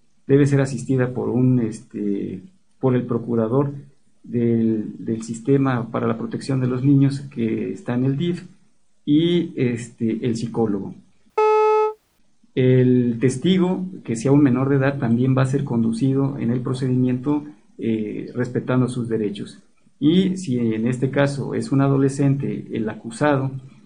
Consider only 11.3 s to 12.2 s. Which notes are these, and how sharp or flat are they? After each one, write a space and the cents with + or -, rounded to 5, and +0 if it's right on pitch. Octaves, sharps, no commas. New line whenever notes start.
A4 -40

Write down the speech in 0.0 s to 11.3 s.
debe ser asistida por un este, por el procurador del, sistema para la protección de los niños que está en el DIF y este, el psicólogo.